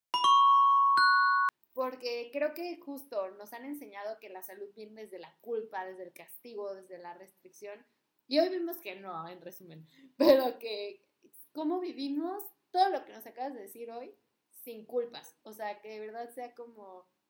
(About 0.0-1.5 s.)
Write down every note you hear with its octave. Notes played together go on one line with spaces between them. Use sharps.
B5
C#6
F#6